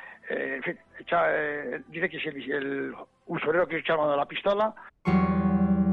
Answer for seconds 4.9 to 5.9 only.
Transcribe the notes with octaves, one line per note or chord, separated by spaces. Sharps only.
E2 F#3 G3 C6 C#6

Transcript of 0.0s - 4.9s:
eh, en fin, eh, dice que si el, usurero que echaba la pistola,